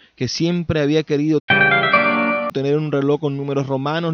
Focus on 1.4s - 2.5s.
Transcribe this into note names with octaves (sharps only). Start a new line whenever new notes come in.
C#3 E3 G3 G5
G5
F5
E5
F#3 A#3 D4 D5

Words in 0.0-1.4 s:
que siempre había querido